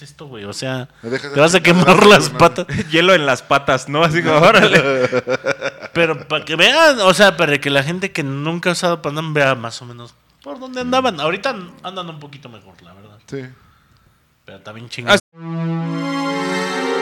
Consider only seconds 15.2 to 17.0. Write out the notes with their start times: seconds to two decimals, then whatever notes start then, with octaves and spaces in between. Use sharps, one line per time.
15.32 E3
15.78 C#4 C6
16.23 F#3 A4 G6 A#6 C7
16.63 C4 G4 A#4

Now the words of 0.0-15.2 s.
esto, güey. O sea, te vas a quemar las patas. Hielo en las patas, ¿no? Así como, órale. Pero para que vean, o sea, para que la gente que nunca ha usado Panam vea más o menos por dónde andaban. Ahorita andan un poquito mejor, la verdad. Sí. Pero también chingados.